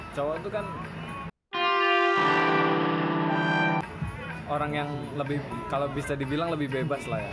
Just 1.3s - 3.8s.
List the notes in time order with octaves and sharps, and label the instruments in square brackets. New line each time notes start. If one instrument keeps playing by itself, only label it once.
[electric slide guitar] F4 [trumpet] G4
[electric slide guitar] D3 E3 G3
[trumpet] G5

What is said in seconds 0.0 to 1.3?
Cowok itu kan